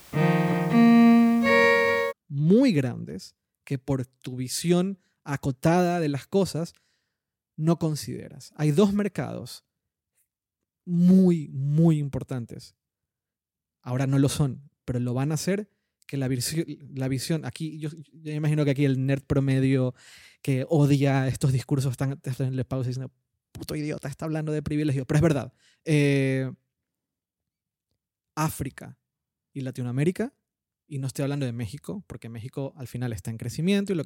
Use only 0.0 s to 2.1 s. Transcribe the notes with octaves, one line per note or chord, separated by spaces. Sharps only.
D#3 F3
A#3
A#4 C#5